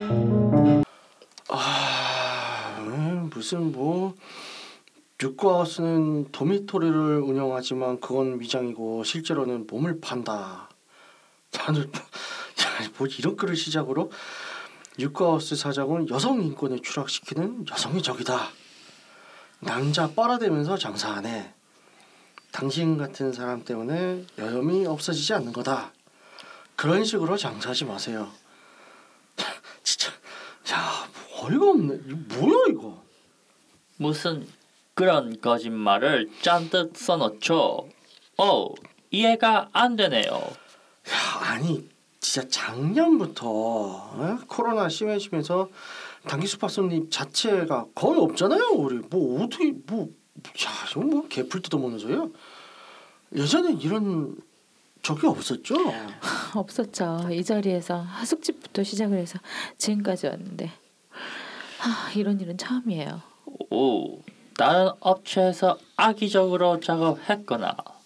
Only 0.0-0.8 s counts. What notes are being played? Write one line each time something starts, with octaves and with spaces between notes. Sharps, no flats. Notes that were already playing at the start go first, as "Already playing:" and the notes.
Already playing: G#3
A#2
G#3
D3 D4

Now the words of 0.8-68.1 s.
아, 음, 무슨 뭐. 뉴카우스는 도미토리를 운영하지만 그건 위장이고 실제로는 몸을 판다. 다들 뭐, 이런 글을 시작으로 뉴카우스 사장은 여성 인권을 추락시키는 여성의 적이다. 남자 빨아대면서 장사하네. 당신 같은 사람 때문에 여염이 없어지지 않는 거다. 그런 식으로 장사하지 마세요. 어이가 없네. 이거 뭐야 이거? 무슨 그런 거짓말을 잔뜩 써놓죠. 어, 이해가 안 되네요. 야, 아니 진짜 작년부터 어? 코로나 심해지면서 단기 수파 손님 자체가 거의 없잖아요. 우리 뭐 어떻게 뭐, 야, 이거 뭐 개풀 뜯어먹는 소리야? 예전에 이런 적이 없었죠. 없었죠. 이 자리에서 하숙집부터 시작을 해서 지금까지 왔는데 아, 이런 일은 처음이에요. 오, 다른 업체에서 악의적으로 작업했거나